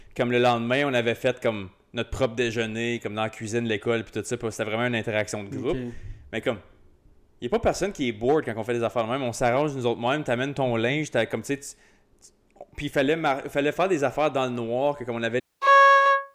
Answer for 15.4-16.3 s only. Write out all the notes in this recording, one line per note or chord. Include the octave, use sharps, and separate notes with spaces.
C#5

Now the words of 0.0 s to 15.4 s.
Comme le lendemain, on avait fait comme notre propre déjeuner, comme dans la cuisine de l'école, puis tout ça, c'était vraiment une interaction de groupe. Mais comme, il n'y a pas personne qui est bored quand on fait des affaires de même. On s'arrange nous autres mêmes, t'amènes ton linge, t'as comme tu sais. Puis il fallait, mar- fallait faire des affaires dans le noir, que comme on avait